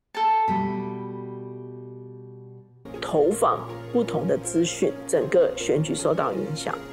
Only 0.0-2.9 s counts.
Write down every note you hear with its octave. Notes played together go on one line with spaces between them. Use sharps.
A4 A5
B2 G3 A3 B5